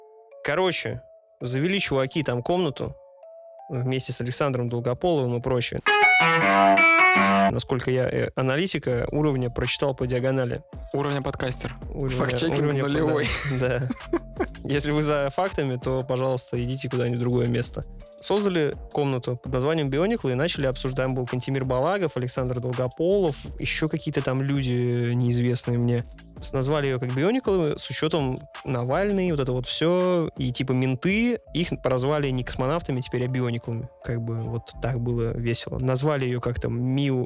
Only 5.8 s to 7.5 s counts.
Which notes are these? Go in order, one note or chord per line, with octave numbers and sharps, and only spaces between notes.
G#4
F#5
E3
G2
E4
F#4
G2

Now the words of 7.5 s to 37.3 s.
Насколько я э, аналитика уровня прочитал по диагонали. Уровня подкастер. Уровня- Факт-чекинг уровня- нулевой. Да. да. Если вы за фактами, то, пожалуйста, идите куда-нибудь в другое место. Создали комнату под названием Биониклы и начали обсуждать. Там был Кантимир Балагов, Александр Долгополов, еще какие-то там люди неизвестные мне. С- Назвали ее как Биониклы с учетом Навальный, вот это вот все. И типа менты их прозвали не космонавтами теперь, а Биониклами. Как бы вот так было весело. Назвали ее как-то Миу...